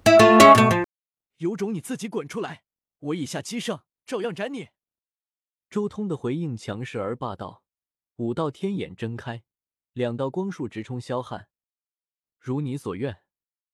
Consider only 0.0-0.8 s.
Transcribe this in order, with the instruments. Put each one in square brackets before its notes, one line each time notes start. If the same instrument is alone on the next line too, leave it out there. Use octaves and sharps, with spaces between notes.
[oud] E4
A3 F4
G#3 C#4 E5
B2 A3
F3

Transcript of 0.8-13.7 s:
有种你自己滚出来！”我以下击上，照样斩你。周通的回应强势而霸道，五道天眼睁开，两道光束直冲萧汉。如你所愿。